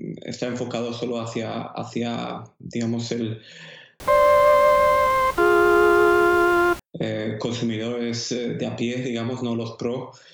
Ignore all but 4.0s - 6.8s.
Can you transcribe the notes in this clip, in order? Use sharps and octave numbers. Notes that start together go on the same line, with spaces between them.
C5 D5
F4 G#4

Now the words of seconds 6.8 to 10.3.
consumidores de a pie, digamos, no los Pro.